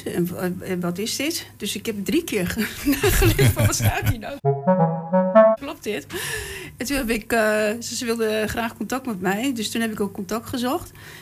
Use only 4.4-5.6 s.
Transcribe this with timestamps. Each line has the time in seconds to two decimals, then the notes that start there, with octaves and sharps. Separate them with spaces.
4.45 C#3
4.67 F#3
4.79 E3
5.13 F#3
5.35 A3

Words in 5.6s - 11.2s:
Klopt dit? En toen heb ik... eh, ze, ze wilden graag contact met mij. Dus toen heb ik ook contact gezocht.